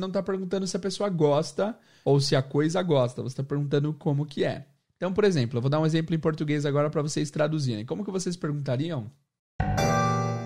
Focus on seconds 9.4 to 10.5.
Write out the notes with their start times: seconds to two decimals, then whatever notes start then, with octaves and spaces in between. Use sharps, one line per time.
9.59 G1 D3
9.78 E2 A#2 G4 D6